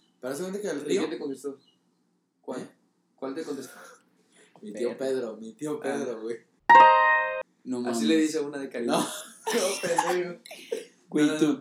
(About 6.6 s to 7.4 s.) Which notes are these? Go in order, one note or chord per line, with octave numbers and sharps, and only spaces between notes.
A#5
C5
D#5